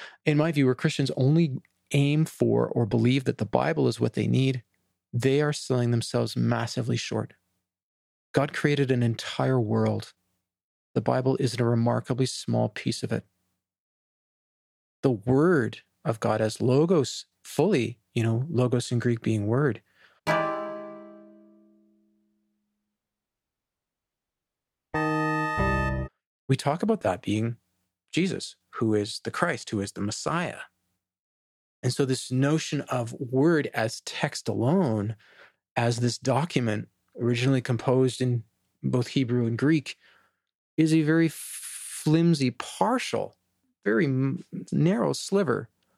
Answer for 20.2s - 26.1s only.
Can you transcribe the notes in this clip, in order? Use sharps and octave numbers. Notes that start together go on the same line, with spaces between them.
G#3 E4 G4 D5
D#3 D#5 A5
G1 C2 G3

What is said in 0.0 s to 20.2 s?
In my view, where Christians only aim for or believe that the Bible is what they need, they are selling themselves massively short. God created an entire world. The Bible is a remarkably small piece of it. The Word of God as logos fully, you know, logos in Greek being word,